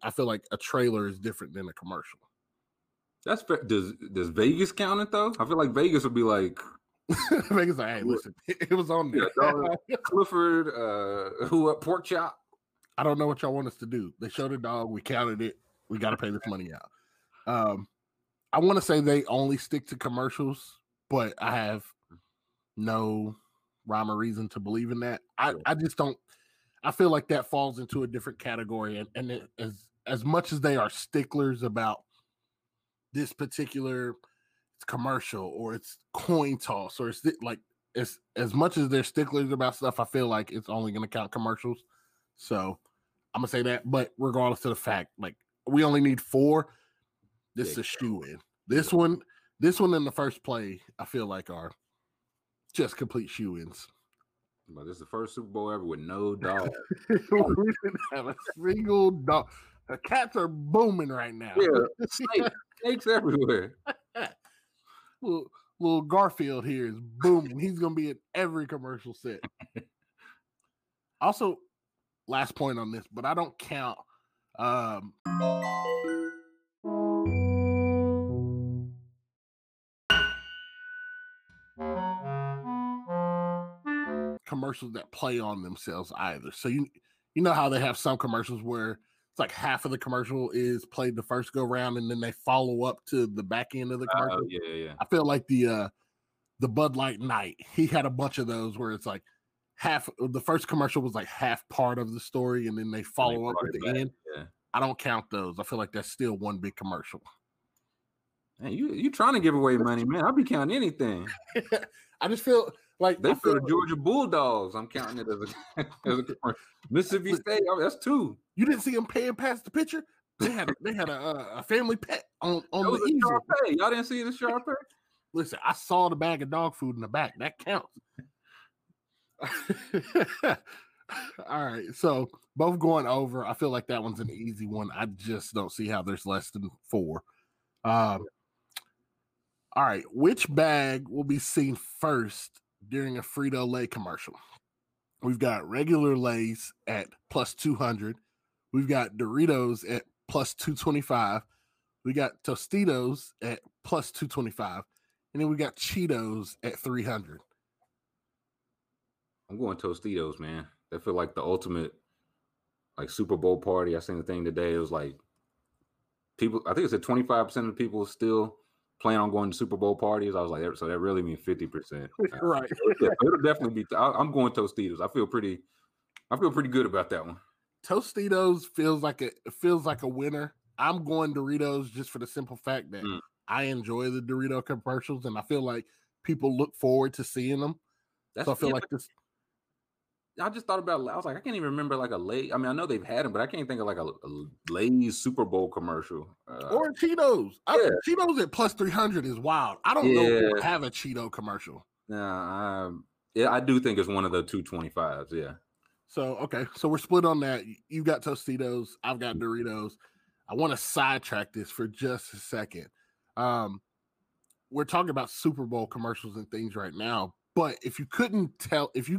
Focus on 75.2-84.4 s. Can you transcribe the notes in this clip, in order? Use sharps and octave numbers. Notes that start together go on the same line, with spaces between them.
F3 C#4 D#6
C5 D#5 E5 A#5
F#5 A5 C6 B6
B4 B6
E4 F#6
G#3 E4
F#2 B3 D7
B2
F#6 F7
D#2
F#3
C#3
B3
F3
D4
D2